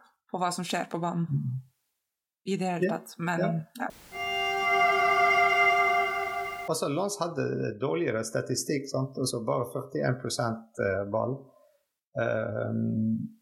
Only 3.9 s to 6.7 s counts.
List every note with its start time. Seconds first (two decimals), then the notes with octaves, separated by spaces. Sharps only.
4.15 G4 F5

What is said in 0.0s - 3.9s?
på hva som skjer på banen. I det hele tatt. Men ja. ja.